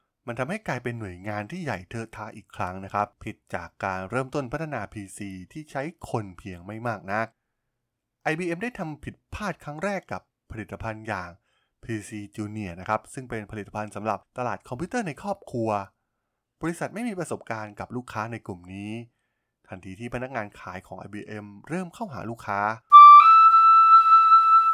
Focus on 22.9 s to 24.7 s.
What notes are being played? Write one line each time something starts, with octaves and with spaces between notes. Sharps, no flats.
D6
E6
E6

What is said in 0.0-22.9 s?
มันทำให้กลายเป็นหน่วยงานที่ใหญ่เทอะทาอีกครั้งนะครับ ผิดจากการเริ่มต้นพัฒนา PC ที่ใช้คนเพียงไม่มากนัก IBM ได้ทำผิดพลาดครั้งแรกกับผลิตภัณฑ์อย่าง PC Junior นะครับ ซึ่งเป็นผลิตภัณฑ์สำหรับตลาดคอมพิวเตอร์ในครอบครัว บริษัทไม่มีประสบการณ์กับลูกค้าในกลุ่มนี้ ทันทีที่พนักงานขายของ IBM เริ่มเข้าหาลูกค้า